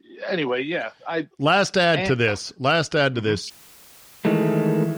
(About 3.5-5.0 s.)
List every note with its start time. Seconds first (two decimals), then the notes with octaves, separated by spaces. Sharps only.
4.25 D#3 E3 G#3 A3